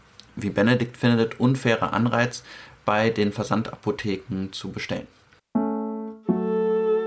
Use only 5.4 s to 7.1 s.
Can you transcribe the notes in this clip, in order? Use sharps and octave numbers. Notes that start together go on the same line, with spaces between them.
A3 C#4
F#3 A3 A4